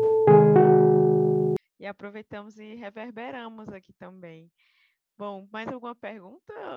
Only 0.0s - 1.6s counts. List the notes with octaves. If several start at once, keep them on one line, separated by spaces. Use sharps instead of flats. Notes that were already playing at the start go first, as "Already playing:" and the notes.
Already playing: A#2 A4
C3 D#3 G#3 G#4
F#4